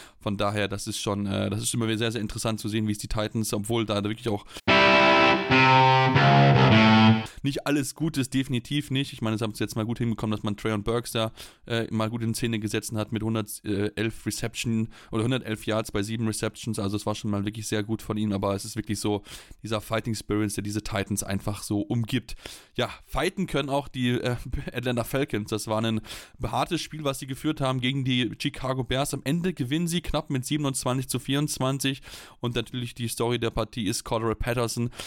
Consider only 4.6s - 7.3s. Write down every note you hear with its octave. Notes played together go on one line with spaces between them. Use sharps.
G3 E4
C3
C#2
C2
A2